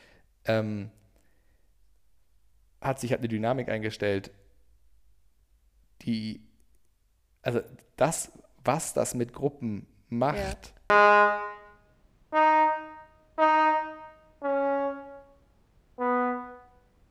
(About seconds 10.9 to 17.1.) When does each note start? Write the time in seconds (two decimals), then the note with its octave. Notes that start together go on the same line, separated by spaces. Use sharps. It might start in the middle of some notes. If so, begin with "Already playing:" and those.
Already playing: G#3
12.33 D#4
13.38 D#4
14.43 C#4
15.99 B3